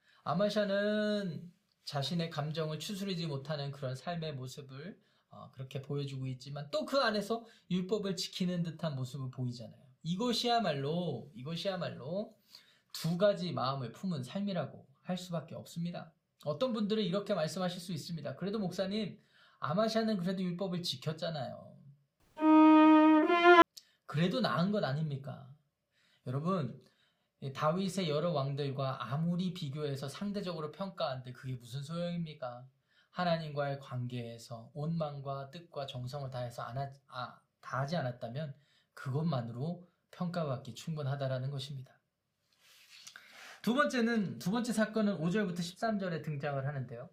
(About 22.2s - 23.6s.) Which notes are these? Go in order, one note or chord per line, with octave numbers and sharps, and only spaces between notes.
D#4
F4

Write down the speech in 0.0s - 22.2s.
아마샤는 자신의 감정을 추스르지 못하는 그런 삶의 모습을 어, 그렇게 보여주고 있지만 또 그 안에서 율법을 지키는 듯한 모습을 보이잖아요. 이것이야말로 이것이야말로 두 가지 마음을 품은 삶이라고 할 수밖에 없습니다. 어떤 분들은 이렇게 말씀하실 수 있습니다. 그래도 목사님 아마샤는 그래도 율법을 지켰잖아요.